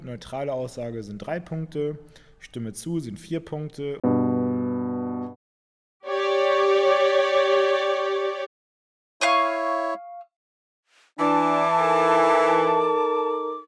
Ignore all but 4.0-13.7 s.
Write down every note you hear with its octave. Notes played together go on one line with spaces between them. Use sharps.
G2 B2
G4 C#5 D5
E4 C#5 F5 C#6 D#6
E3 D4 A5 D6
D#4 A4 A#4